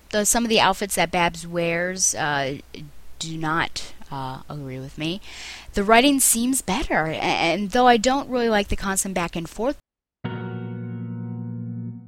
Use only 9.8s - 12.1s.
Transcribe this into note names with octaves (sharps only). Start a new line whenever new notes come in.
A#2 F3 F#3 B3 F#4 A#4